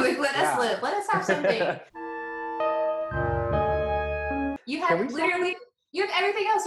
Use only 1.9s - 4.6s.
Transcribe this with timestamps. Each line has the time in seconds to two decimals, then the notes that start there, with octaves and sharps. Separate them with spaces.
1.95 A#3 E4 A5
2.60 D#5
3.11 C#2 F#2 A#2 G6
3.51 D2 A4 D#5 G#5
4.31 C#4